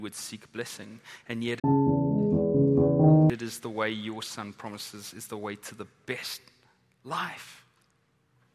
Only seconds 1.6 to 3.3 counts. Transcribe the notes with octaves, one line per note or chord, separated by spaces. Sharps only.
C#3 A5
E2
G#3
E2
C#3
E2
D#3